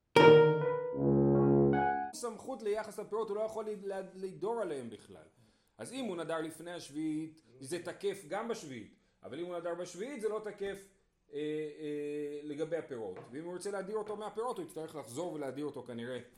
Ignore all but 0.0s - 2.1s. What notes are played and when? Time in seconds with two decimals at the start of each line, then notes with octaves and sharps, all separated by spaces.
0.16 D3 D#3 A#4
0.61 B4
0.95 C#2
1.35 C#4
1.73 F#5 G#5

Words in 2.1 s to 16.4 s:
סמכות ליחס לפירות, הוא לא יכול לדור עליהם בכלל. אז אם הוא נדר לפני השביעית, זה תקף גם בשביעית. אבל אם הוא נדר בשביעית, זה לא תקף אה, אה, לגבי הפירות. ואם הוא רוצה להדיר אותו מהפירות, הוא יצטרך לחזור ולהדיר אותו כנראה